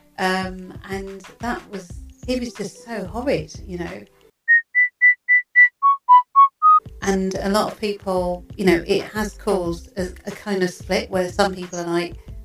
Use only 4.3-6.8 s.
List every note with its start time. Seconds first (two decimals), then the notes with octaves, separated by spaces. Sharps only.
4.48 A#6
4.75 B6
5.02 B6
5.29 B6
5.56 B6
5.83 C#6
6.09 B5
6.36 C#6
6.63 D#6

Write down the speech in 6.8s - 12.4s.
and a lot of people you know it has caused a, a kind of split where some people are like